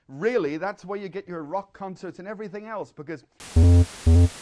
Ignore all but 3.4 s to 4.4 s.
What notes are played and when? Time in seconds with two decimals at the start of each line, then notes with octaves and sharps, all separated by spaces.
3.56 E2
3.63 F2
4.06 E2
4.15 F2